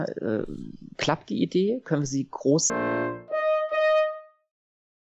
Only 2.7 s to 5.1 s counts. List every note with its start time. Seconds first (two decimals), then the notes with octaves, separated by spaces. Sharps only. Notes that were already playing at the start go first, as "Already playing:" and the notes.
Already playing: A#1 A#2 A3 C5
3.31 D#5
3.71 D#5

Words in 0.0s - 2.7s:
äh, klappt die Idee, können wir sie groß